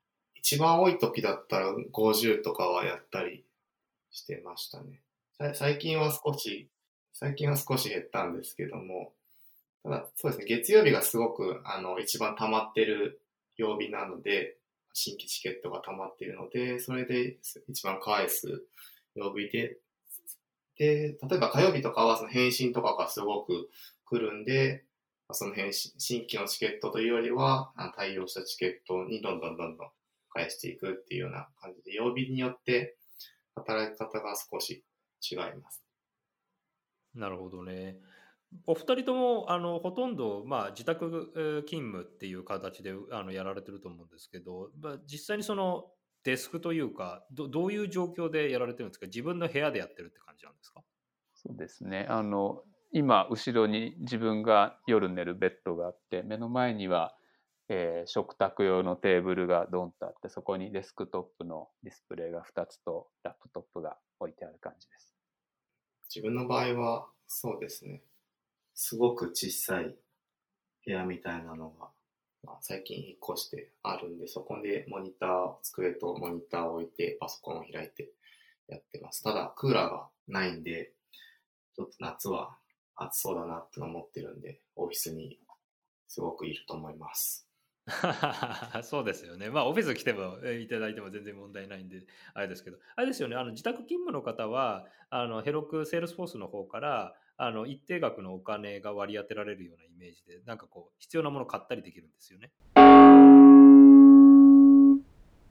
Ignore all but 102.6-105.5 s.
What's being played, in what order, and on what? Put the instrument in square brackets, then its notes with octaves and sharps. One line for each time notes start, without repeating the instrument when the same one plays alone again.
[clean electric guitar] C#4 G#4 F#5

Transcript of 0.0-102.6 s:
一番多い時だったら50とかはやったり してましたね。最近は少し、最近は少し減ったんですけども、ただ、そうですね、月曜日がすごく、あの、一番溜まってる曜日なので、新規チケットが溜まっているので、それで一番返す曜日で、で、例えば火曜日とかはその返信とかがすごく来るんで、その返信、新規のチケットというよりは、対応したチケットにどんどんどんどん返していくっていうような感じで、曜日によって働き方が少し違います。なるほどね。お二人ともあのほとんど、まあ、自宅えー勤務っていう形であのやられてると思うんですけど、まあ、実際にそのデスクというかど、どういう状況でやられてるんですか？自分の部屋でやってるって感じなんですか？そうですね。あの、今、後ろに自分が夜寝るベッドがあって、目の前には、えー食卓用のテーブルがドンとあって、そこにデスクトップのディスプレイが2つとラップトップが置いてある感じです。自分の場合は、そうですね。すごく小さい部屋みたいなのが、まあ、最近引っ越してあるんで、そこでモニター、机とモニターを置いて、パソコンを開いてやってます。ただ、クーラーがないんで、ちょっと夏は暑そうだなって思ってるんで、オフィスにすごくいると思います。そうですよね。まあ、オフィス来てもえーいただいても全然問題ないんで、あれですけど、あれですよね、あの自宅勤務の方は、あのヘロクセールスフォースの方から、あの一定額のお金が割り当てられるようなイメージで、なんかこう、必要なものを買ったりできるんですよね。